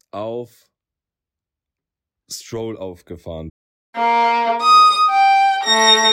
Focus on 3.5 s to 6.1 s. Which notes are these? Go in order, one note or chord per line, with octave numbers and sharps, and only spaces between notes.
A#3
D#6
G5
A3 A#6